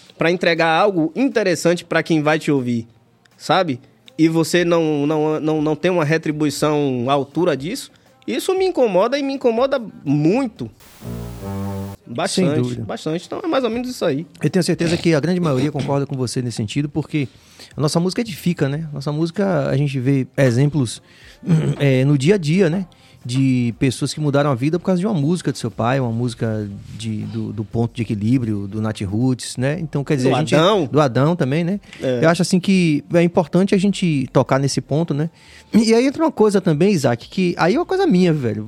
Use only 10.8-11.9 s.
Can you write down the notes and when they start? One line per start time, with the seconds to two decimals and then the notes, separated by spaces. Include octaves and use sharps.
11.01 A#1
11.40 G2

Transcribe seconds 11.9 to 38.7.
Bastante. dúvida. Bastante. Então é mais ou menos isso aí. Eu tenho certeza que a grande maioria concorda com você nesse sentido, porque a nossa música edifica, né? Nossa música, a gente vê exemplos é, no dia a dia, né? De pessoas que mudaram a vida por causa de uma música do seu pai, uma música de, do, do ponto de equilíbrio, do Nat Roots, né? Então, quer dizer, Do a gente, Adão. do Adão também, né? É. Eu acho assim que é importante a gente tocar nesse ponto, né? E aí entra uma coisa também, Isaac, que aí é uma coisa minha, velho.